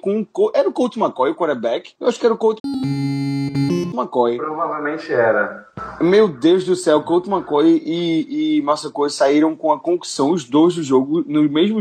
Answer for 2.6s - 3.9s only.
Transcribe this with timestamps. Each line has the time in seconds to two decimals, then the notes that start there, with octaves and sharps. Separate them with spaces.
2.64 C#4
2.74 C4
2.83 C#3 C#4
3.55 C#3 C#4
3.70 F3 F4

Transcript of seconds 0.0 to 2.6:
com era o Colt McCoy, o quarterback? Eu acho que era o Colt